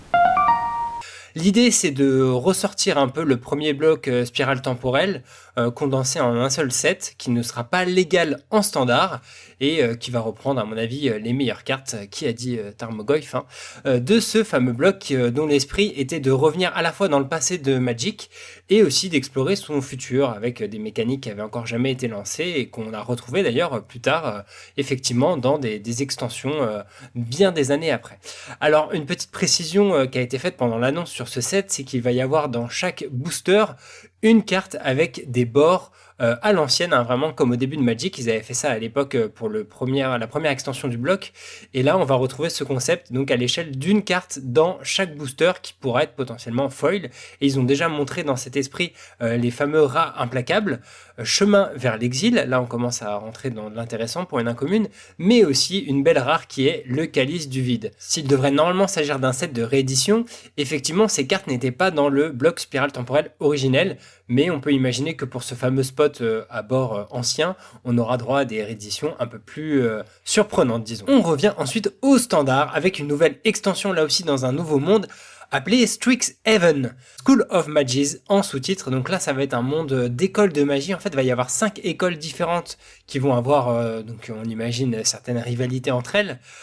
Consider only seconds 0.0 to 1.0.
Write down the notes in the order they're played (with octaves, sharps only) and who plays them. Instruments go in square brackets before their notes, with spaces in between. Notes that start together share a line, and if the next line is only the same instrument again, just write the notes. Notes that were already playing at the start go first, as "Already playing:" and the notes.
[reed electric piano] F5
F#5
D6
A#5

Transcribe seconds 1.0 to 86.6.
L'idée, c'est de ressortir un peu le premier bloc euh, spirale temporelle euh, condensé en un seul set qui ne sera pas légal en standard et euh, qui va reprendre, à mon avis, les meilleures cartes, qui a dit Tarmogoyf, hein, de ce fameux bloc dont l'esprit était de revenir à la fois dans le passé de Magic et aussi d'explorer son futur avec des mécaniques qui avaient encore jamais été lancées et qu'on a retrouvé d'ailleurs plus tard, effectivement, dans des extensions bien des années après. Alors, une petite précision qui a été faite pendant l'annonce sur ce set, c'est qu'il va y avoir dans chaque booster une carte avec des bords euh, à l'ancienne, hein, vraiment comme au début de Magic, ils avaient fait ça à l'époque euh, pour le la première extension du bloc. Et là, on va retrouver ce concept donc à l'échelle d'une carte dans chaque booster qui pourra être potentiellement foil. Et ils ont déjà montré dans cet esprit euh, les fameux rats implacables, chemin vers l'exil. Là, on commence à rentrer dans l'intéressant pour une incommune, mais aussi une belle rare qui est le calice du vide. S'il devrait normalement s'agir d'un set de réédition, effectivement, ces cartes n'étaient pas dans le bloc spirale temporelle originel, mais on peut imaginer que pour ce fameux spot euh, à bord euh, ancien, on aura droit à des rééditions un peu plus euh, surprenantes, disons. On revient ensuite au standard avec une nouvelle extension là aussi dans un nouveau monde appelé Strixhaven, School of Magies en sous-titre. Donc là, ça va être un monde d'écoles de magie. En fait, il va y avoir cinq écoles différentes qui vont avoir, donc on imagine certaines rivalités entre elles.